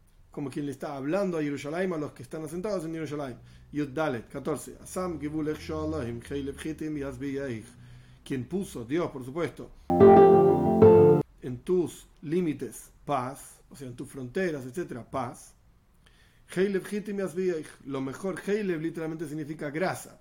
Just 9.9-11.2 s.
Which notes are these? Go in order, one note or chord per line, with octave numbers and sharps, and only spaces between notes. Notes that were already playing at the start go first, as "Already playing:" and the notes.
Already playing: F2
A3 G4
F3 G4
D3
F2
A3
F3 A4
D3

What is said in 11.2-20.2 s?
en tus límites paz, o sea, en tus fronteras, etcétera, paz. Lo mejor, Heilev literalmente significa grasa.